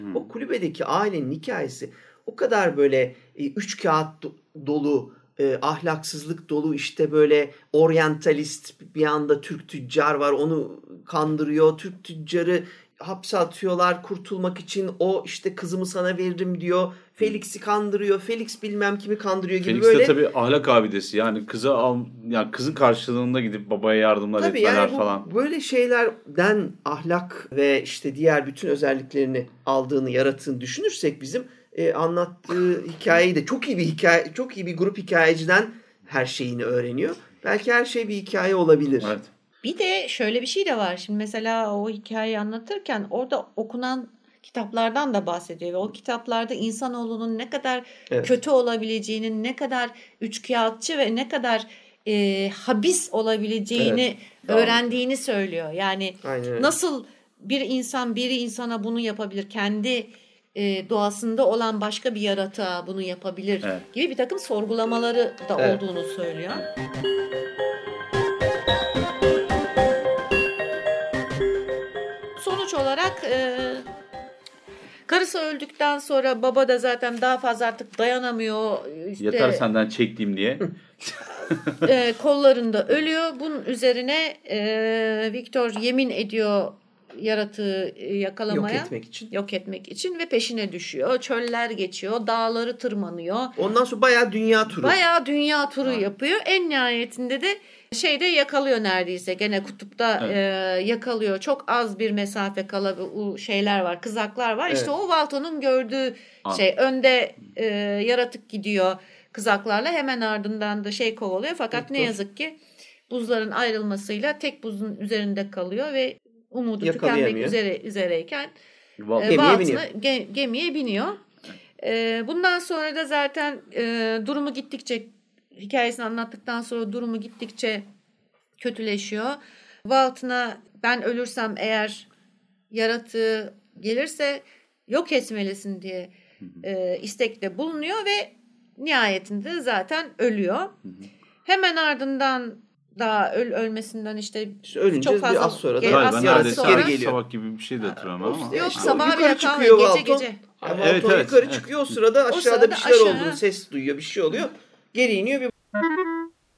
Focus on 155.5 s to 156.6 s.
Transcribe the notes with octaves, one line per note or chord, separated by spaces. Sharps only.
G#3
E4
D#4
F#4
E4